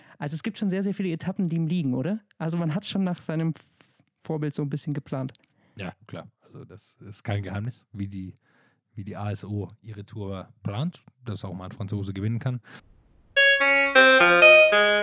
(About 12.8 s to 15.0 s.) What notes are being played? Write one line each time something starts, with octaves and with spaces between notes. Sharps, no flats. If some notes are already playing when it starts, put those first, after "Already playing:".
C#5
C#4
C4
F3
D#5
G#3